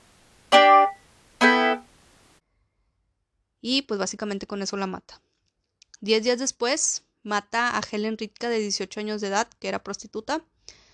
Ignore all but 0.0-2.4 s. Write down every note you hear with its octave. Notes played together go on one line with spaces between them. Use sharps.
D4 G4 D5
B3 E4 A4 G5